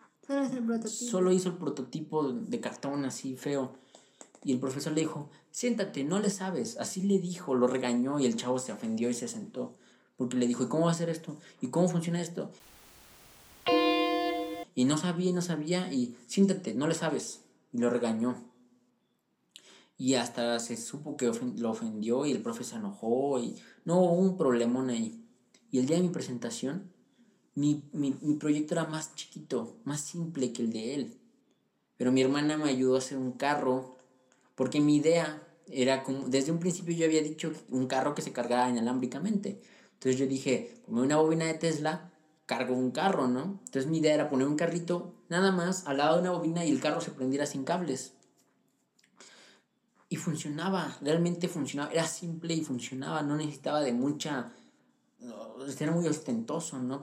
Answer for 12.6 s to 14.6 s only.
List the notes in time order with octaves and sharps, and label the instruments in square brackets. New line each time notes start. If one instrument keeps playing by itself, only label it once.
[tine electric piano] D#4 B4 [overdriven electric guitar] F4